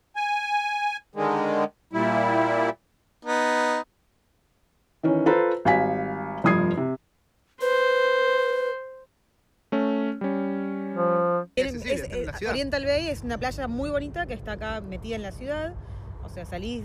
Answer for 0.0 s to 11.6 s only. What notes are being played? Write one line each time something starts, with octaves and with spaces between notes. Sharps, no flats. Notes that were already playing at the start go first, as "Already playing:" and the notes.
G#5
D3 D#3 G#3
A#2 G3 E4
B3 D#4
D#3 E3 C#4
F4 A4 B4 C5 A#5
G#1 G3 F5 G#5 B6
F1 G2 F3 D#6 G#6 C7
C3
B4 C5
A3 C#4
G3 C#4
F3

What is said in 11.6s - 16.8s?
Bien, accesible, es- está en la eh, ciudad. Oriental Bay es una playa muy bonita que está acá metida en la ciudad. O sea, salís